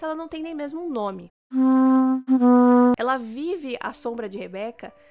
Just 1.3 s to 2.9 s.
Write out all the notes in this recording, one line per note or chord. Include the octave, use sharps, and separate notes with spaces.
C4
C4
B3